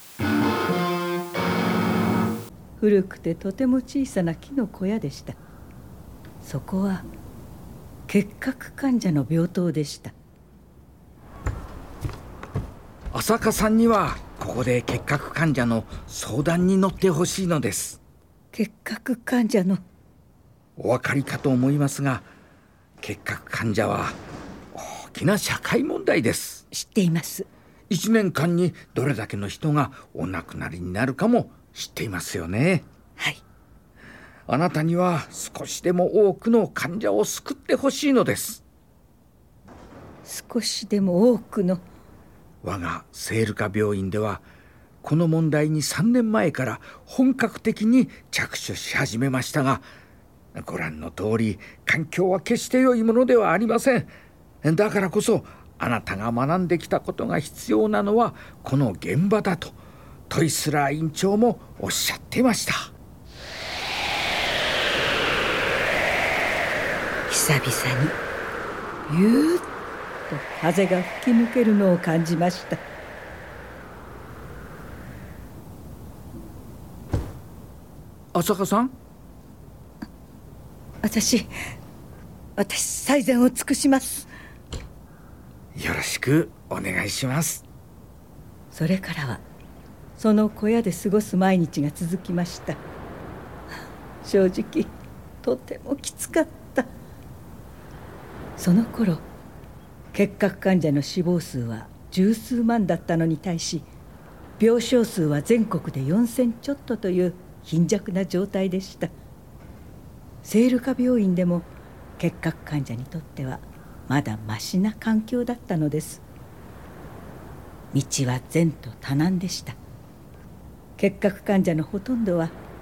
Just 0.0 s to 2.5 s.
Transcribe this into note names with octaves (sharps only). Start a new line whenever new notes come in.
A2 D4
D4 F4 G4 A4 A#4
F3 F4
A2 F3 F#3 A3 A#4 C#5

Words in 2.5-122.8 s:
古くてとても小さな木の小屋でした。そこは結核患者の病棟でした。浅香さんにはここで結核患者の相談に乗ってほしいのです。結核患者のお分かりかと思いますが結核患者は大きな社会問題です。知っています 1年間にどれだけの人がお亡くなりになるかも知っていますよね。はい。あなたには少しでも多くの患者を救ってほしいのです。少しでも多くの。我がセールカ病院では この問題に3年前から本格的に着手し始めましたが ご覧の通り環境は決して良いものではありません。だからこそあなたが学んできたことが必要なのはこの現場だとトイスラー院長もおっしゃっていました。久々にゆーっと風が吹き抜けるのを感じました。浅香さん？私私最善を尽くしますよろしくお願いします。それからはその小屋で過ごす毎日が続きました。正直とてもきつかった。その頃結核患者の死亡数は十数万だったのに対し 病床数は全国で4,000ちょっとという貧弱な状態でした。聖ルカ病院でも結核患者にとってはまだましな環境だったのです。道は善と多難でした。結核患者のほとんどは